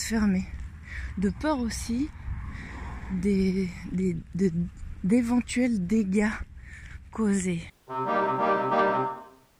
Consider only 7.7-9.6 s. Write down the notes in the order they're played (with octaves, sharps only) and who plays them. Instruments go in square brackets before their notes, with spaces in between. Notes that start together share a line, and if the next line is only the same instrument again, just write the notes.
[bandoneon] C3
G3 A#3 D#4 G4
C3
G3 A#3 D#4 G4
C3
G3 A#3 D#4 G4
C3